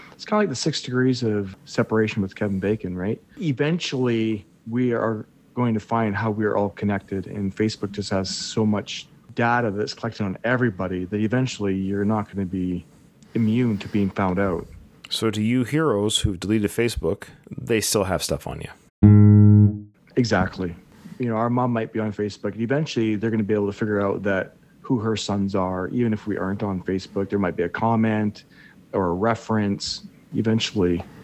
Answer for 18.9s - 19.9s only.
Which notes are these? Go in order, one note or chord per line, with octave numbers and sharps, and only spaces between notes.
G#2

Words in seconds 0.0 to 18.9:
It's kind of like the six degrees of separation with Kevin Bacon, right? Eventually, we are going to find how we are all connected, and Facebook just has so much data that's collected on everybody that eventually you're not going to be immune to being found out. So, to you heroes who've deleted Facebook, they still have stuff on you.